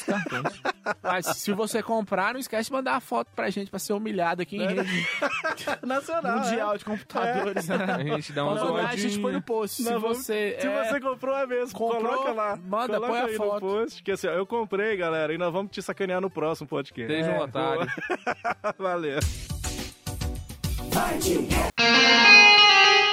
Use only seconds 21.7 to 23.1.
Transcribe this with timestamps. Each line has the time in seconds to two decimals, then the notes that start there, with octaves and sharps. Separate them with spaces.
21.79 A#3
21.94 C4
22.09 A#3
22.24 G#4
22.58 G#4
22.69 G4
22.84 G#4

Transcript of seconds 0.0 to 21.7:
os cartões. mas se você comprar, não esquece de mandar a foto pra gente pra ser humilhado aqui em rede Nacional. mundial de computadores. né? A gente dá uma Quando mandar, a gente põe no post. Se Não, vamos- você, Se é, você comprou, é mesmo. Comprou, Coloca lá. manda, Coloca põe a foto. no post. Que assim, ó, eu comprei, galera, e nós vamos te sacanear no próximo podcast. Seja um É, otário. boa.